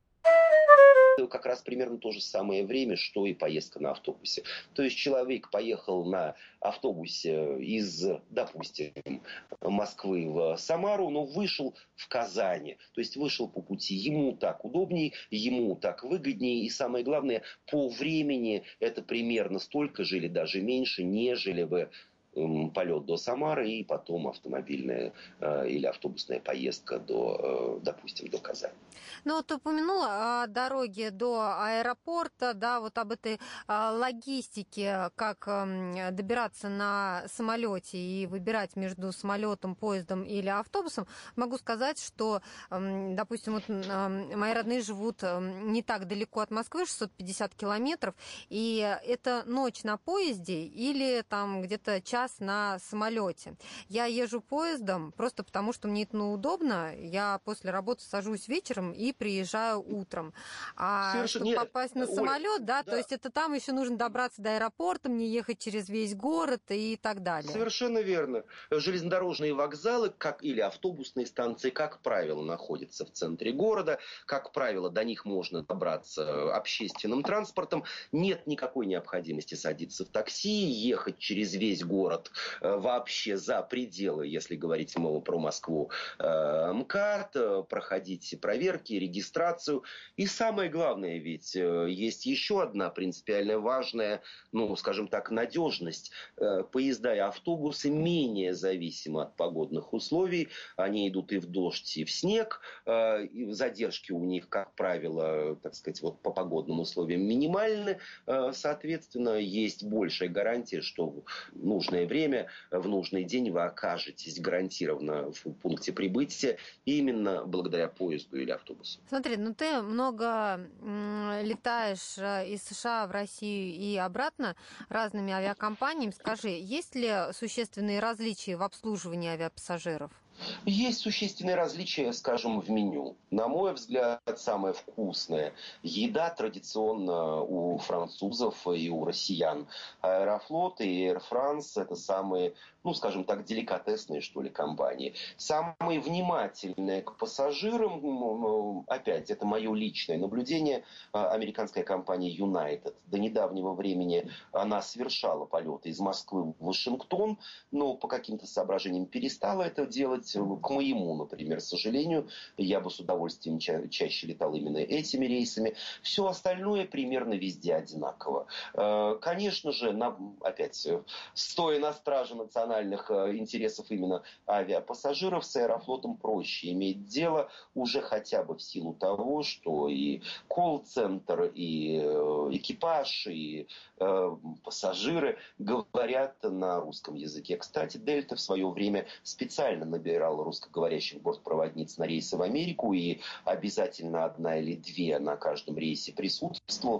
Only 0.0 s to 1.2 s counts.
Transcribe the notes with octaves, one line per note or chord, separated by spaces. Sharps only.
E5
D#5
D5
C#5
C5